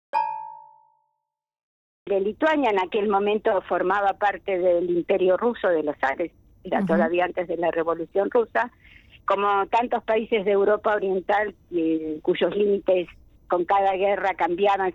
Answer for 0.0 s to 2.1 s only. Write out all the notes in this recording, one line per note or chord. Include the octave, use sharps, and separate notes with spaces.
D5 A5 A#5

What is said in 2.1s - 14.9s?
de Lituania, en aquel momento formaba parte del Imperio Ruso de los Ares, era todavía antes de la Revolución Rusa, como tantos países de Europa Oriental eh, cuyos límites con cada guerra cambiaban,